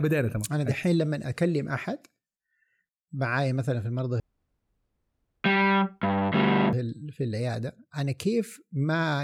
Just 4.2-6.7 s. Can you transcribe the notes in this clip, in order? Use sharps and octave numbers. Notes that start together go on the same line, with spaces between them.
G3
G2
D2 G3